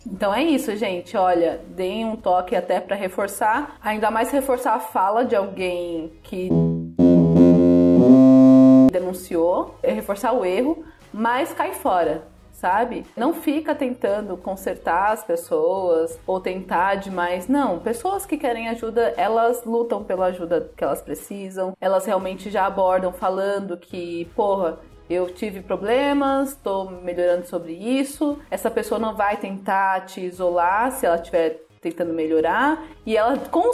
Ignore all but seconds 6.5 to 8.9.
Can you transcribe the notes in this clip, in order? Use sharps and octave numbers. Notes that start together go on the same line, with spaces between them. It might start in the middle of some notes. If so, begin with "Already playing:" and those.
Already playing: E2
F2
E2
F2
F2
B2
C3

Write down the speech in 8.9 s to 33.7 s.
denunciou, é reforçar o erro, mas cai fora. Sabe? Não fica tentando consertar as pessoas ou tentar demais. Não, pessoas que querem ajuda, elas lutam pela ajuda que elas precisam. Elas realmente já abordam falando que, porra, eu tive problemas, tô melhorando sobre isso. Essa pessoa não vai tentar te isolar se ela tiver tentando melhorar e ela com